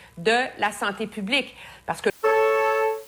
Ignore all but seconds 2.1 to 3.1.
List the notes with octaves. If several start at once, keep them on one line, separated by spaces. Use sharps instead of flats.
A4 C#5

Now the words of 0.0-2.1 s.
de la santé publique. Parce que